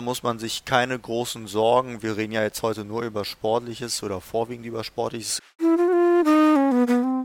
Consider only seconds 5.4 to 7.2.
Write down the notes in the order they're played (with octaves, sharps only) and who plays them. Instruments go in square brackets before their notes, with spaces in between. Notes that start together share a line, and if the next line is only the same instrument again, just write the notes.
[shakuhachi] E4
F4
F#4
F4
D#4
C#4
B3
B3
C4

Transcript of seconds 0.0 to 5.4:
muss man sich keine großen Sorgen, wir reden ja jetzt heute nur über Sportliches oder vorwiegend über Sportliches,